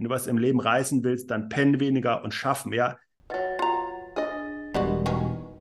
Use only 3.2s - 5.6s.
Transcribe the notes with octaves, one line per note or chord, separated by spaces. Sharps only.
D#3 F#3 B4 F#5 A6
F4 A#5
D4 G#4 D#5 A6
E1 B2 G3 G#3 B3 F#4 A#4 D5
D#3 F#3 C#4 B4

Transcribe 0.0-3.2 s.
du was im Leben reißen willst, dann penn weniger und schaff mehr.